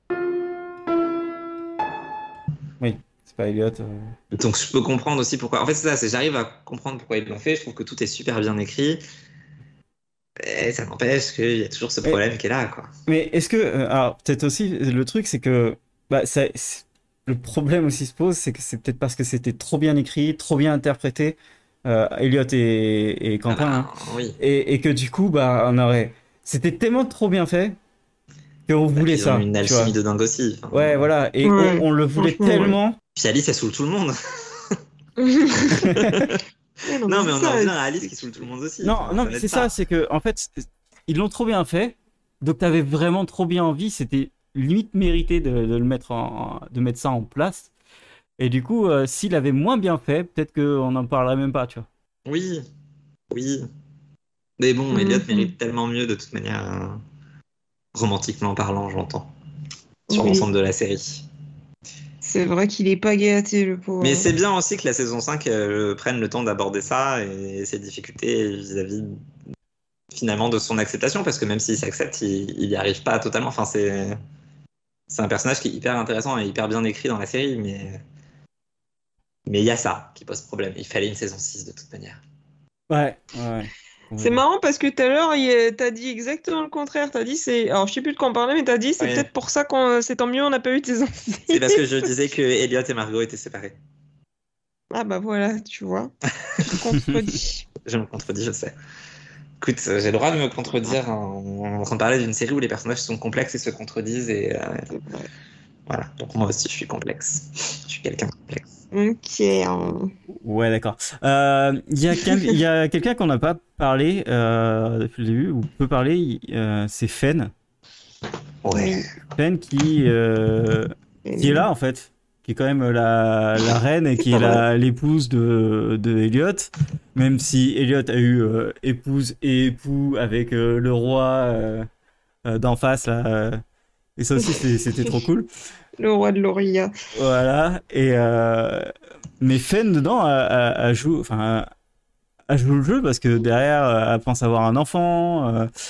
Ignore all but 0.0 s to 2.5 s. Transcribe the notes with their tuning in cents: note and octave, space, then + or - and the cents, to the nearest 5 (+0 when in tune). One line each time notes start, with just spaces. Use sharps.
F4 +20
E4 +30
A5 -40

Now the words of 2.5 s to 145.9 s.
c'est pas Elliot. euh. Donc je peux comprendre aussi pourquoi. En fait, c'est ça, j'arrive à comprendre pourquoi ils l'ont fait. Je trouve que tout est super bien écrit. Et ça n'empêche qu'il y a toujours ce problème qui est là, quoi. Mais est-ce que, euh, alors peut-être aussi, le truc c'est que, bah, ça, le problème aussi se pose, c'est que c'est peut-être parce que c'était trop bien écrit, trop bien interprété, euh, Elliot et, et Quentin, hein. Ah bah, oui. et, et que du coup, bah, on aurait, c'était tellement trop bien fait qu'on voulait Ils ça, une alchimie de dingue aussi. Enfin, Ouais, voilà, et Ouais, on, on le voulait franchement, ouais. tellement. Puis Alice, elle saoule tout le monde. Ouais, non, mais on en ça. revient à Alice qui saoule tout le monde aussi. Non, Enfin, non, mais c'est ça, c'est que en fait, ils l'ont trop bien fait, donc t'avais vraiment trop bien envie, c'était limite mérité de, de le mettre en, de mettre ça en place. Et du coup, euh, s'il avait moins bien fait, peut-être qu'on n'en parlerait même pas, tu vois. Oui, oui. Mais bon, Mhm. Elliot mérite tellement mieux de toute manière, euh, romantiquement parlant, j'entends, sur Oui. l'ensemble de la série. C'est vrai qu'il est pas gâté, le pauvre. Mais c'est bien aussi que la saison 5 euh, prenne le temps d'aborder ça et ses difficultés vis-à-vis finalement de son acceptation, parce que même s'il s'accepte, il il y arrive pas totalement. Enfin, c'est c'est un personnage qui est hyper intéressant et hyper bien écrit dans la série, mais mais il y a ça qui pose problème. Il fallait une saison 6 de toute manière. Ouais, ouais. C'est marrant parce que tout à l'heure, t'as dit exactement le contraire. T'as dit c'est. Alors, je sais plus de quoi on parlait, mais t'as dit c'est Ouais. peut-être pour ça qu'on c'est tant mieux, on n'a pas eu tes enfants. C'est parce que je disais que Elliot et Margot étaient séparés. Ah bah voilà, tu vois. Tu te contredis. Je me contredis, je sais. Écoute, euh, j'ai le droit de me contredire en, en train de parler d'une série où les personnages sont complexes et se contredisent et euh, voilà. Donc moi aussi, je suis complexe. Je suis quelqu'un de complexe. Ok. hein. Ouais, d'accord. Euh, Il y a, quel- il y a quelqu'un qu'on n'a pas parlé euh, depuis le début, ou peut parler, euh, c'est Fen. Ouais. Fen qui, euh, qui est là, en fait. Qui est quand même la, la reine et qui est l'épouse de, de Elliot. Même si Elliot a eu euh, épouse et époux avec euh, le roi euh, euh, d'en face, là. euh, et ça aussi, c'était trop cool. Le roi de l'Oria. Voilà. Et euh, mais Fen dedans a, a, a joué, enfin, a joué le jeu parce que derrière, euh, elle pense avoir un enfant, euh,